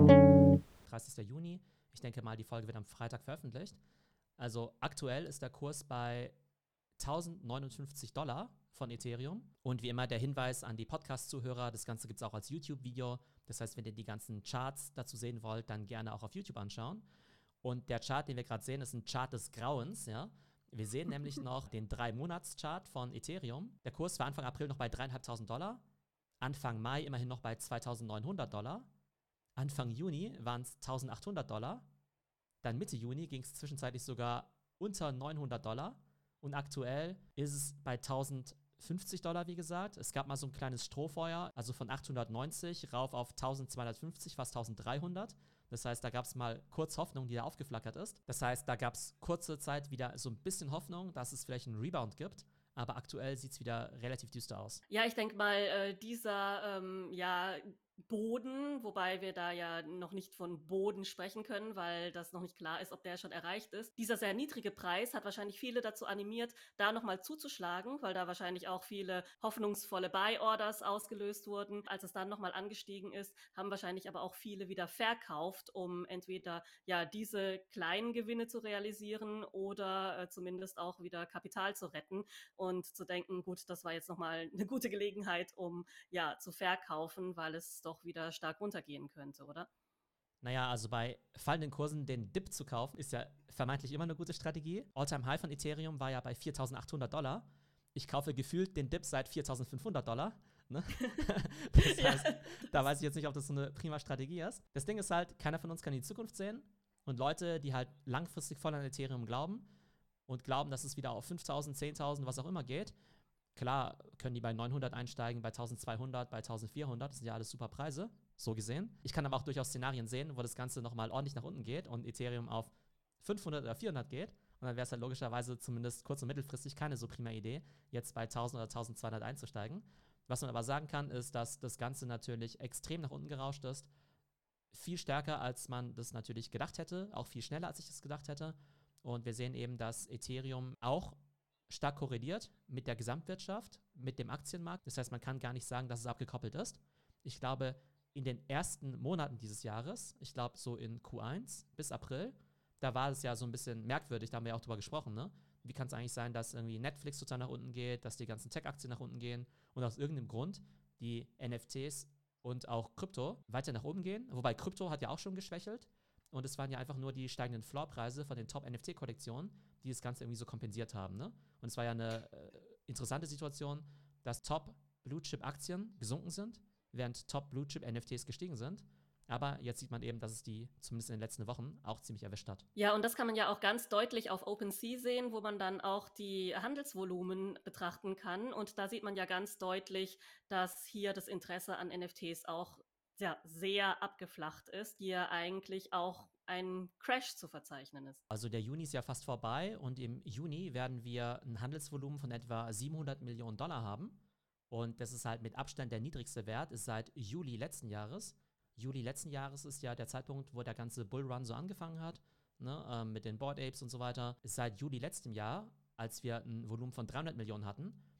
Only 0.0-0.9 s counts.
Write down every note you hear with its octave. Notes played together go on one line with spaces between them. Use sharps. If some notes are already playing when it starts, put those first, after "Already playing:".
Already playing: F#2 D3
C#4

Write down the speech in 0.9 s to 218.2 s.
30. Juni. Ich denke mal, die Folge wird am Freitag veröffentlicht. Also aktuell ist der Kurs bei 1059 Dollar von Ethereum. Und wie immer der Hinweis an die Podcast-Zuhörer, das Ganze gibt es auch als YouTube-Video. Das heißt, wenn ihr die ganzen Charts dazu sehen wollt, dann gerne auch auf YouTube anschauen. Und der Chart, den wir gerade sehen, ist ein Chart des Grauens, ja. Wir sehen nämlich noch den 3-Monats-Chart von Ethereum. Der Kurs war Anfang April noch bei 3.500 Dollar, Anfang Mai immerhin noch bei 2.900 Dollar, Anfang Juni waren es 1.800 Dollar, dann Mitte Juni ging es zwischenzeitlich sogar unter 900 Dollar und aktuell ist es bei 1050 Dollar, wie gesagt. Es gab mal so ein kleines Strohfeuer, also von 890 rauf auf 1250, fast 1300. Das heißt, da gab es mal kurz Hoffnung, die da aufgeflackert ist. Das heißt, da gab es kurze Zeit wieder so ein bisschen Hoffnung, dass es vielleicht einen Rebound gibt. Aber aktuell sieht es wieder relativ düster aus. Ja, ich denke mal, äh, dieser ähm, ja, Boden, wobei wir da ja noch nicht von Boden sprechen können, weil das noch nicht klar ist, ob der schon erreicht ist. Dieser sehr niedrige Preis hat wahrscheinlich viele dazu animiert, da nochmal zuzuschlagen, weil da wahrscheinlich auch viele hoffnungsvolle Buy-Orders ausgelöst wurden. Als es dann nochmal angestiegen ist, haben wahrscheinlich aber auch viele wieder verkauft, um entweder ja diese kleinen Gewinne zu realisieren oder äh, zumindest auch wieder Kapital zu retten und zu denken, gut, das war jetzt nochmal eine gute Gelegenheit, um ja zu verkaufen, weil es doch doch wieder stark runtergehen könnte, oder? Naja, also bei fallenden Kursen den Dip zu kaufen, ist ja vermeintlich immer eine gute Strategie. Alltime High von Ethereum war ja bei 4.800 Dollar. Ich kaufe gefühlt den Dip seit 4.500 Dollar. Ne? das heißt, ja. da weiß ich jetzt nicht, ob das so eine prima Strategie ist. Das Ding ist halt, keiner von uns kann die Zukunft sehen. Und Leute, die halt langfristig voll an Ethereum glauben und glauben, dass es wieder auf 5.000, 10.000, was auch immer geht, Klar können die bei 900 einsteigen, bei 1200, bei 1400, das sind ja alles super Preise, so gesehen. Ich kann aber auch durchaus Szenarien sehen, wo das Ganze nochmal ordentlich nach unten geht und Ethereum auf 500 oder 400 geht. Und dann wäre es halt logischerweise zumindest kurz- und mittelfristig keine so prima Idee, jetzt bei 1000 oder 1200 einzusteigen. Was man aber sagen kann, ist, dass das Ganze natürlich extrem nach unten gerauscht ist. Viel stärker, als man das natürlich gedacht hätte, auch viel schneller, als ich das gedacht hätte. Und wir sehen eben, dass Ethereum auch stark korreliert mit der Gesamtwirtschaft, mit dem Aktienmarkt. Das heißt, man kann gar nicht sagen, dass es abgekoppelt ist. Ich glaube, in den ersten Monaten dieses Jahres, ich glaube so in Q1 bis April, da war es ja so ein bisschen merkwürdig, da haben wir ja auch drüber gesprochen, ne? Wie kann es eigentlich sein, dass irgendwie Netflix total nach unten geht, dass die ganzen Tech-Aktien nach unten gehen und aus irgendeinem Grund die NFTs und auch Krypto weiter nach oben gehen? Wobei Krypto hat ja auch schon geschwächelt. Und es waren ja einfach nur die steigenden Floorpreise von den Top-NFT-Kollektionen, die das Ganze irgendwie so kompensiert haben. Ne? Und es war ja eine äh, interessante Situation, dass Top-Blue-Chip-Aktien gesunken sind, während Top-Blue-Chip-NFTs gestiegen sind. Aber jetzt sieht man eben, dass es die zumindest in den letzten Wochen auch ziemlich erwischt hat. Ja, und das kann man ja auch ganz deutlich auf OpenSea sehen, wo man dann auch die Handelsvolumen betrachten kann. Und da sieht man ja ganz deutlich, dass hier das Interesse an NFTs auch ja, sehr abgeflacht ist, hier eigentlich auch ein Crash zu verzeichnen ist. Also der Juni ist ja fast vorbei und im Juni werden wir ein Handelsvolumen von etwa 700 Millionen Dollar haben. Und das ist halt mit Abstand der niedrigste Wert, ist seit Juli letzten Jahres. Juli letzten Jahres ist ja der Zeitpunkt, wo der ganze Bullrun so angefangen hat, ne, äh, mit den Board Apes und so weiter. Seit Juli letztem Jahr, als wir ein Volumen von 300 Millionen hatten,